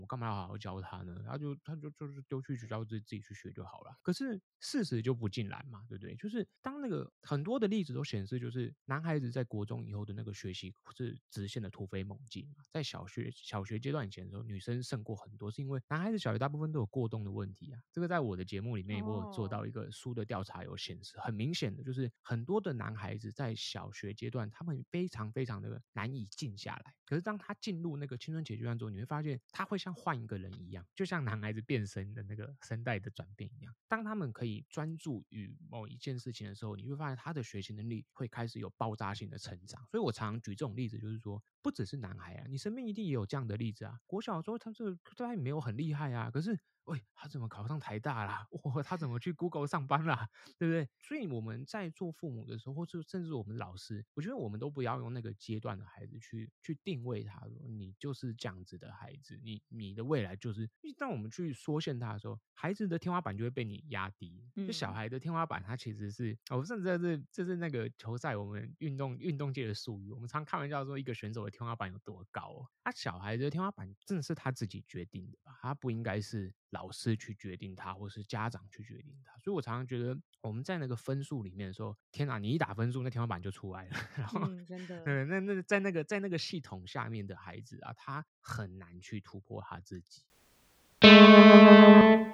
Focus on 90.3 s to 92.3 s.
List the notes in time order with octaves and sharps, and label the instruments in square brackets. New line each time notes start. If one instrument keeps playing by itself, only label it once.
[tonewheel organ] G#3 [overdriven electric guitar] A3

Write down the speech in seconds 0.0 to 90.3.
我干嘛要好好教他呢？他就他就就是丢去学校自自己去学就好了。可是事实就不尽然嘛，对不对？就是当那个很多的例子都显示，就是男孩子在国中以后的那个学习是直线的突飞猛进嘛。在小学小学阶段以前的时候，女生胜过很多，是因为男孩子小学大部分都有过动的问题啊。这个在我的节目里面，我有做到一个书的调查，有显示很明显的，就是很多的男孩子在小学阶段，他们非常非常的难以静下来。可是当他进入那个青春期阶段之后，你会发现他会像换一个人一样，就像男孩子变声的那个声带的转变一样。当他们可以专注于某一件事情的时候，你会发现他的学习能力会开始有爆炸性的成长。所以我常常举这种例子，就是说，不只是男孩啊，你身边一定也有这样的例子啊。国小的时候他这个他也没有很厉害啊，可是。喂，他怎么考上台大啦？哇，他怎么去 Google 上班啦？对不对？所以我们在做父母的时候，或者甚至我们老师，我觉得我们都不要用那个阶段的孩子去去定位他，说你就是这样子的孩子，你你的未来就是。当我们去缩限他的时候，孩子的天花板就会被你压低。就小孩的天花板，他其实是，我、甚至在这是这是那个球赛，我们运动运动界的术语，我们常开玩笑说，一个选手的天花板有多高哦？他小孩的天花板真的是他自己决定的吧？他不应该是。老师去决定他，或是家长去决定他，所以我常常觉得我们在那个分数里面的时候，天哪！你一打分数，那天花板就出来了。然后，嗯、真的，对，那那在那个在那个系统下面的孩子啊，他很难去突破他自己。